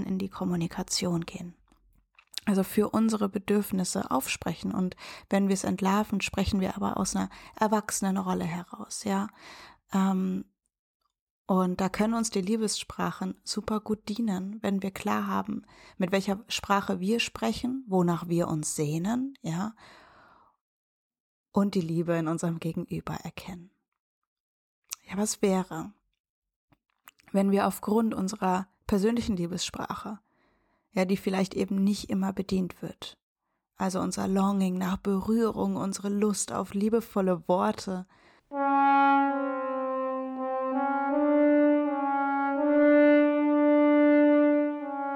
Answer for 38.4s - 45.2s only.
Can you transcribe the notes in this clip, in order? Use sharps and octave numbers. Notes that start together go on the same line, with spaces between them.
C#4
C4
C4
C#4
D4
C#4
D4
D4
C#4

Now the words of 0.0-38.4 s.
in die Kommunikation gehen. Also für unsere Bedürfnisse aufsprechen und wenn wir es entlarven, sprechen wir aber aus einer erwachsenen Rolle heraus, ja. Ähm, und da können uns die Liebessprachen super gut dienen, wenn wir klar haben, mit welcher Sprache wir sprechen, wonach wir uns sehnen, ja, und die Liebe in unserem Gegenüber erkennen. Ja, was wäre, wenn wir aufgrund unserer persönlichen Liebessprache, ja, die vielleicht eben nicht immer bedient wird, also unser Longing nach Berührung, unsere Lust auf liebevolle Worte,